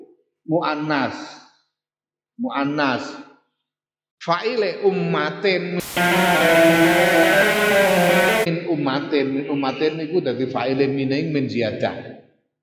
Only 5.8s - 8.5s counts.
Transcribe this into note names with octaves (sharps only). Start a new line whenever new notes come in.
F3
F#3
F3
D#3
E3
E3
E3
F3
F#3
E3
F#3
G3
G#3
G3
F#3
F3
F#3
A3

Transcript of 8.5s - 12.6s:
min ummatin min ummatin iku dadi fa'ile mining min ziyadah.